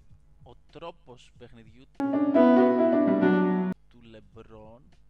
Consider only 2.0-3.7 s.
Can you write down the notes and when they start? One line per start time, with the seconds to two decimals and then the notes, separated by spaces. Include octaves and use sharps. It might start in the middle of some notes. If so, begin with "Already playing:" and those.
Already playing: C#4
2.13 D4
2.34 B3 E4
2.56 F#4
2.79 E4
2.92 D4
3.07 G3
3.21 F#3 D4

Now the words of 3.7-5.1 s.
του LeBron